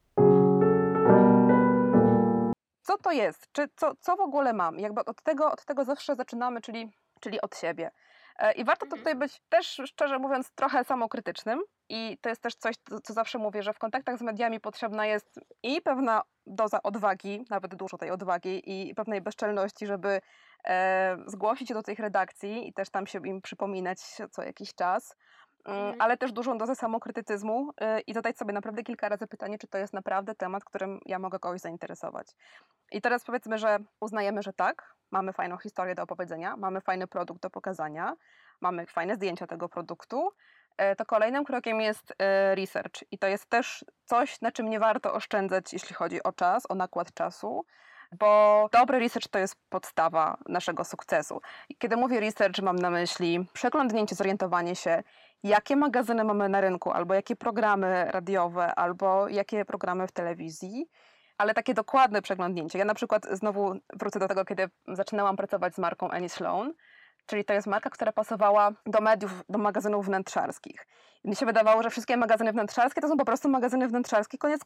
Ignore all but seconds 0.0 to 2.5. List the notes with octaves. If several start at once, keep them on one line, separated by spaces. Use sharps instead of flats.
C#3 F#3 G#4
A4
A4
B2 G3 A#4
B4
A#2 G3 A4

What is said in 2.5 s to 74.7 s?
Co to jest? Czy co, co w ogóle mam? Jakby od tego, od tego zawsze zaczynamy, czyli, czyli od siebie. E, I warto tutaj mhm. być też, szczerze mówiąc, trochę samokrytycznym. I to jest też coś, co zawsze mówię, że w kontaktach z mediami potrzebna jest i pewna doza odwagi, nawet dużo tej odwagi i pewnej bezczelności, żeby zgłosić się do tych redakcji i też tam się im przypominać co jakiś czas. Mm, ale też dużą dozę samokrytycyzmu y, i zadać sobie naprawdę kilka razy pytanie, czy to jest naprawdę temat, którym ja mogę kogoś zainteresować. I teraz powiedzmy, że uznajemy, że tak, mamy fajną historię do opowiedzenia, mamy fajny produkt do pokazania, mamy fajne zdjęcia tego produktu, e, to kolejnym krokiem jest e, research i to jest też coś, na czym nie warto oszczędzać, jeśli chodzi o czas, o nakład czasu, bo dobry research to jest podstawa naszego sukcesu. Kiedy mówię research, mam na myśli przeglądnięcie, zorientowanie się, jakie magazyny mamy na rynku, albo jakie programy radiowe, albo jakie programy w telewizji, ale takie dokładne przeglądnięcie. Ja na przykład znowu wrócę do tego, kiedy zaczynałam pracować z marką Annie Sloan czyli to jest marka, która pasowała do mediów, do magazynów wnętrzarskich. I mi się wydawało, że wszystkie magazyny wnętrzarskie to są po prostu magazyny wnętrzarskie, koniec